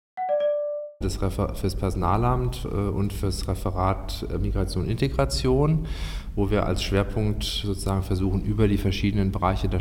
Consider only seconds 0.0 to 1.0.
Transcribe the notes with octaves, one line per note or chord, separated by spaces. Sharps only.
F#5
D5
D5